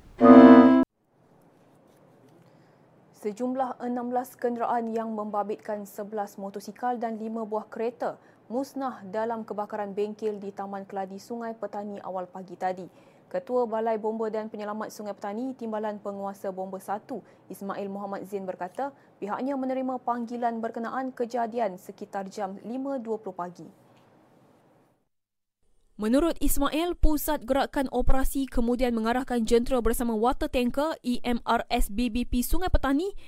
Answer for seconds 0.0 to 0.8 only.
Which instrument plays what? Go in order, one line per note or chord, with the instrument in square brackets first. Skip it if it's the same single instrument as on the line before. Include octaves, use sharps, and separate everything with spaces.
[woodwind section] A#2 B3 [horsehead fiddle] C4 E4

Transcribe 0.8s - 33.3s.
Sejumlah 16 kenderaan yang membabitkan 11 motosikal dan 5 buah kereta musnah dalam kebakaran bengkel di Taman Keladi Sungai Petani awal pagi tadi. Ketua Balai Bomba dan Penyelamat Sungai Petani Timbalan Penguasa Bomba 1 Ismail Muhammad Zain berkata pihaknya menerima panggilan berkenaan kejadian sekitar jam 5.20 pagi. Menurut Ismail, Pusat Gerakan Operasi kemudian mengarahkan jentera bersama water tanker EMRS BBP Sungai Petani